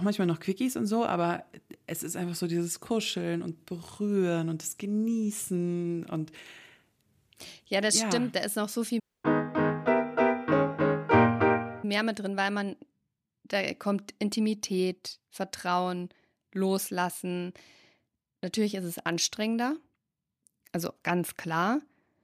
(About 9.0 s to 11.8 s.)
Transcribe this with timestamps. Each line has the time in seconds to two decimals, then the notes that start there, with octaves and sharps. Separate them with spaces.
9.24 D#3 G#3 B3 D#4
9.55 D#3 G#3 B3 D#4
9.86 B3 G4 A#4 E5
10.17 B3 G4 A#4 E5
10.48 D#3 G#3 C#4
10.78 D#3 G#3 C#4
11.09 A#2 A#3 D#4 G4 A#4
11.40 A#2 A#3 D#4 G4 A#4